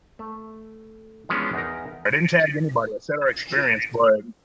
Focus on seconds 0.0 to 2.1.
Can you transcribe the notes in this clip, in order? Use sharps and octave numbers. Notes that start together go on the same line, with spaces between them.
A3
E3 F3 G#3 B3 C#4 D4
E2 D#4 A#4